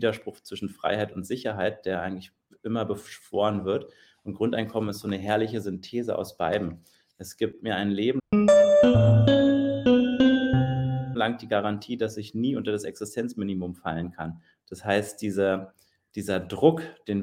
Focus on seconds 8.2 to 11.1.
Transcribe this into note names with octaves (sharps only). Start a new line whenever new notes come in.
G#3
D5
B3
A2
C#4
B3
C4
C3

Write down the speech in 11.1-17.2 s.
lang die Garantie, dass ich nie unter das Existenzminimum fallen kann. Das heißt, diese, dieser Druck, den